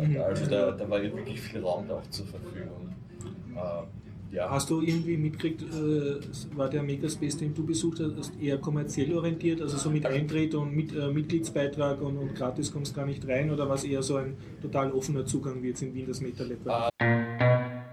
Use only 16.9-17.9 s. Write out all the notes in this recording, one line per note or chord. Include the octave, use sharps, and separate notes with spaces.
A#2
B2